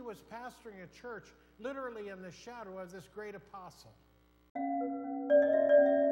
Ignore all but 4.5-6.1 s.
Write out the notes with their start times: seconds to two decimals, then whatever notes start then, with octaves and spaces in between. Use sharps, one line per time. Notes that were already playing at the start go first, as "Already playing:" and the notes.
4.55 C#4 F5
4.81 B4
5.04 C#4
5.29 C#4 D5
5.42 D#5
5.53 F#4 E5
5.69 D5
5.78 C#4
5.86 E5